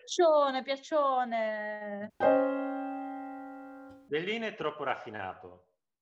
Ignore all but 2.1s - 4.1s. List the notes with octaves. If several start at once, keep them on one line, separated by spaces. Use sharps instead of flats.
C#4 C5 D#5 G5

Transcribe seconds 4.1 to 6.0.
Deline è troppo raffinato.